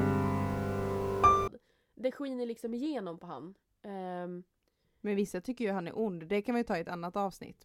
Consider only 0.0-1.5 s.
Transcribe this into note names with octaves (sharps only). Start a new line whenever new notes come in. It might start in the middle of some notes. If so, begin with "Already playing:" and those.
Already playing: G2 D3 G#3 C4
D6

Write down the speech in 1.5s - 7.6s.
Mm. Det skiner liksom igenom på han. Ehm, Men vissa tycker ju han är ond, det kan vi ta i ett annat avsnitt.